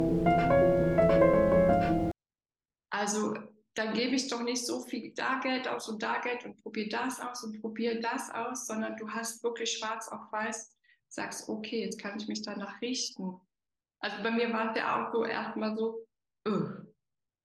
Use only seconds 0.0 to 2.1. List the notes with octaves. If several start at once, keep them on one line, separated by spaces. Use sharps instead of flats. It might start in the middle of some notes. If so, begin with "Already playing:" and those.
Already playing: C3 E3 A#3
F2
E2 F5
F5
C3
C#5
F3
E2
F2 E5
C#5
E3
C5
G#3 C#5
F2 C#5
G#2 F5
E3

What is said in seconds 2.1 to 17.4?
Also dann gebe ich doch nicht so viel da Geld aus und da Geld und probiere das aus und probiere das aus, sondern du hast wirklich schwarz auf weiß, sagst, okay, jetzt kann ich mich danach richten. Also bei mir war es ja auch so erstmal so, öh,